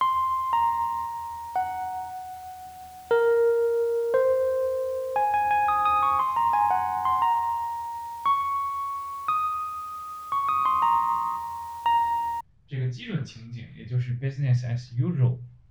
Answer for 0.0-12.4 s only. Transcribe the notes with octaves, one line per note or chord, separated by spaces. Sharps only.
C6
A#5
F#5
A#4
C5
G#5
G#5
G#5
D#6
D#6
C#6
C6
A#5
G#5
F#5
C6
A#5
C#6
D#6
C#6
D#6
C6
A#5
A#5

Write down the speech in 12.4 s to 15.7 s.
这个基准情景，也就是 business as usual